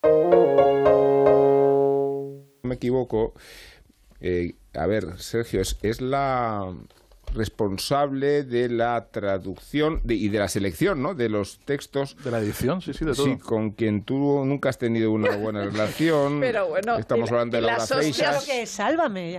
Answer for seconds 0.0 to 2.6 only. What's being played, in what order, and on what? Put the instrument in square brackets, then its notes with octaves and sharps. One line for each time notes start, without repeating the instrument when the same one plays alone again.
[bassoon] D#3 [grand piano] C5 D#5
[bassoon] F3
[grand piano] A#4 C#5
[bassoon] C#3
[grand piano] C#5 F5
[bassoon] C#3
[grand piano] C5 D#5
C5 D#5